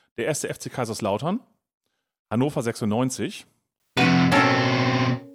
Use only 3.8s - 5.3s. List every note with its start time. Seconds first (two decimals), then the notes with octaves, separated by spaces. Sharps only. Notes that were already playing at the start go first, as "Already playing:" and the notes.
3.97 F2 C3 F#4 B4
4.32 B2 C4 C#4 A4 A#4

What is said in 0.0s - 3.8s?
der erste FC Kaiserslautern, Hannover 96,